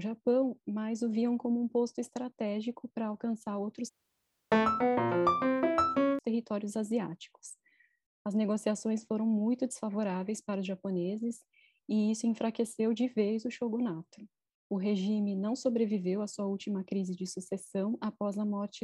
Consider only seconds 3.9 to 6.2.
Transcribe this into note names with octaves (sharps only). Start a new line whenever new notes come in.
A3
E6
B3
A#2
F3
D6
C4
E4
E6
C#4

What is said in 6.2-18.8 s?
territórios asiáticos. As negociações foram muito desfavoráveis para os japoneses e isso enfraqueceu de vez o shogunato. O regime não sobreviveu à sua última crise de sucessão após a morte